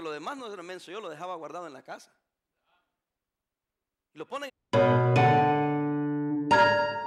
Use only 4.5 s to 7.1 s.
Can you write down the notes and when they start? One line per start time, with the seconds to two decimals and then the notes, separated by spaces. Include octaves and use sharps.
4.73 B2 A#4 C#5 B5
5.16 D3 F#5 D#7
6.51 D5 A#5 F6 G#6